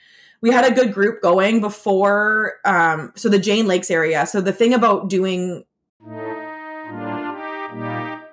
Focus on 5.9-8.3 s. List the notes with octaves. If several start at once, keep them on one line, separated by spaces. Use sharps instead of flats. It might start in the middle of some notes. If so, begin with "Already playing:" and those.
A2 A3 D#4
A2 G3 A#3 D4 F4
D#4 G4
A#2 G3 A#3 D#4 G4